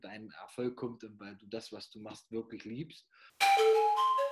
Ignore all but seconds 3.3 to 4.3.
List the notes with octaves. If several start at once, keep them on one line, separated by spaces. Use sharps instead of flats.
G5
A4
G#5
C6
C#5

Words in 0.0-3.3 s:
Dein Erfolg kommt, weil du das, was du machst, wirklich liebst.